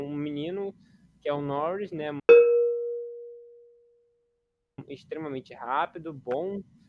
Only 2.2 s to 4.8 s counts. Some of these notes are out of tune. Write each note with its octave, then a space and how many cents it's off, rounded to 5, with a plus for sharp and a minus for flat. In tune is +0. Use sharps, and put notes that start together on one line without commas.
A#4 +30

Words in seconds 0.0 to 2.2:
Um menino que é o Norris, né?